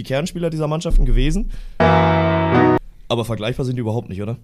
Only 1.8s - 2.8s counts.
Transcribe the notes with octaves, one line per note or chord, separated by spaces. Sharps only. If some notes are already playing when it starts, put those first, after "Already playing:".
Already playing: F#2 E3 A#3 E4
B2 F#3 B3 D#4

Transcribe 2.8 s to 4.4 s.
aber vergleichbar sind die überhaupt nicht, oder?